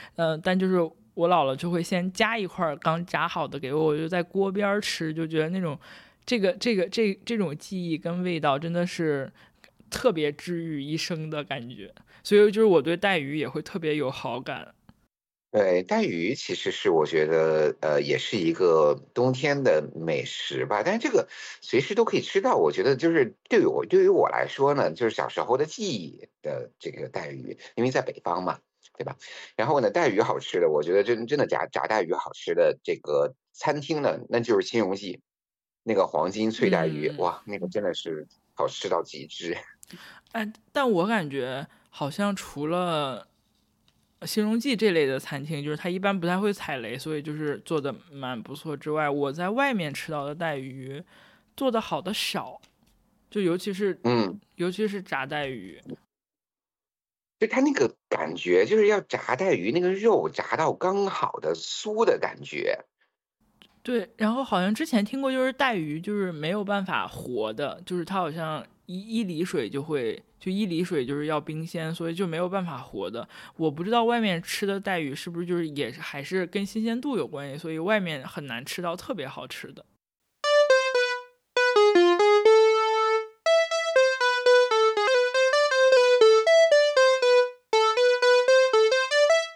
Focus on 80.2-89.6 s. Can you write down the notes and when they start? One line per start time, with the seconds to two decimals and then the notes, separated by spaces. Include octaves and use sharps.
80.44 D5
80.70 C5
80.94 B4
81.57 B4
81.76 G#4
81.95 F4
82.19 G#4
82.45 A4
83.46 E5
83.71 E5
83.96 C5
84.21 B4
84.46 B4
84.71 A4
84.97 G#4
85.07 C5
85.14 B4
85.34 C5
85.53 D5
85.71 C5
85.92 C5
85.97 B4
86.21 A4
86.47 E5
86.72 D5
86.97 C5
87.22 B4
87.73 A4
87.97 B4
88.22 B4
88.48 C5
88.73 A4
88.91 C5
89.11 D5
89.30 E5